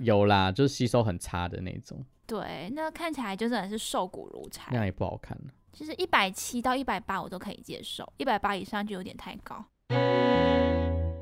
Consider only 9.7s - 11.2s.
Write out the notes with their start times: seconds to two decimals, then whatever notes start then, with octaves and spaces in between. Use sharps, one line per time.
9.90 B2 B3 C#4
10.35 E2